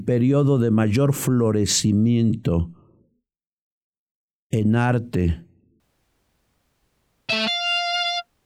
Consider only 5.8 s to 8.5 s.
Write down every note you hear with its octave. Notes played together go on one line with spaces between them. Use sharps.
A3 E5
F5